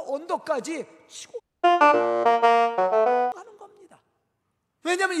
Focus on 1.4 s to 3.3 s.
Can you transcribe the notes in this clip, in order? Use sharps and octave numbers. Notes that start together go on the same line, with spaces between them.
F4
D4
A#2
A#3
A#3
F#3
A3
B3